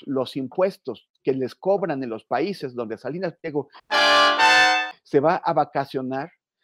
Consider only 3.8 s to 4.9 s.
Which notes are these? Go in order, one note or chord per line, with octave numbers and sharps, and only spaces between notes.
A3 D4 F4 G4 D5 G#5
D#4 A#4 C5 F#5 A5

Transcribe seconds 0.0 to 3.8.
los impuestos que les cobran en los países donde Salinas Pliego